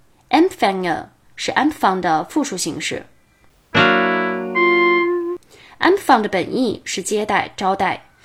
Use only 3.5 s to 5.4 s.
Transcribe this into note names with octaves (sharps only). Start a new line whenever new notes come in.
F#3 A#3 D4 E4 F#4 F5
F4 C6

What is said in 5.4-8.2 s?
，empfang 的本意是接待、招待，